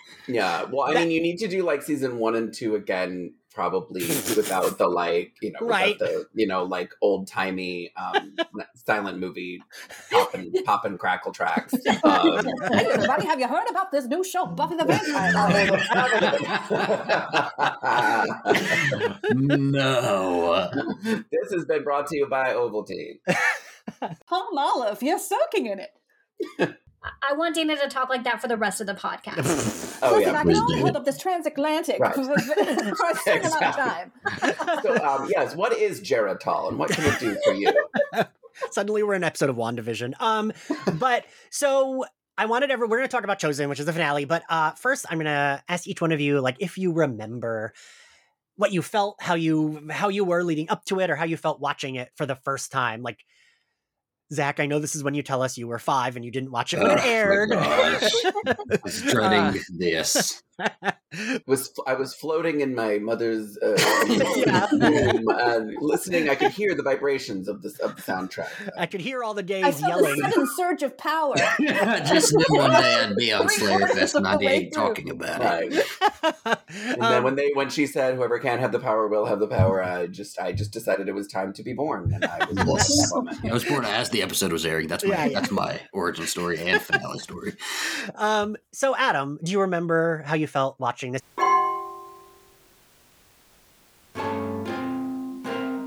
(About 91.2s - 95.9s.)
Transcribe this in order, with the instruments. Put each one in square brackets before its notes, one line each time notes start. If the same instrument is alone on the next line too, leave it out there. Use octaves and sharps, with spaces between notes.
[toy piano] F4 G4 D#5 F#5 G5 C6
[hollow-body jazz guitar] G2 A3 C#4 A5
G#3 C4 F4
G#3 C4 A#4 E5